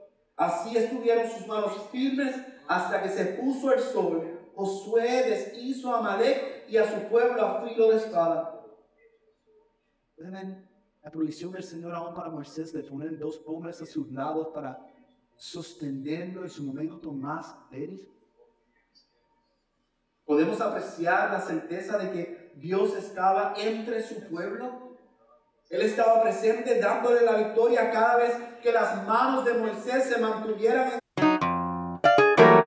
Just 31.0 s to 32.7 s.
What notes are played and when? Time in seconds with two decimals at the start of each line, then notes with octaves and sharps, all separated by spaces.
31.17 F#3 D#4
31.41 F2
32.04 D5 F5
32.18 G#4
32.37 E3 F#3 G3 A3 A#3 A#4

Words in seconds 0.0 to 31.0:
Así estuvieron sus manos firmes hasta que se puso el sol Josué deshizo a Amalek y a su pueblo a filo de espada. la provisión del Señor aún para Moisés de poner dos hombres a sus lados para sostenerlo en su momento más débil? Podemos apreciar la certeza de que Dios estaba entre su pueblo. Él estaba presente dándole la victoria cada vez que las manos de Moisés se mantuvieran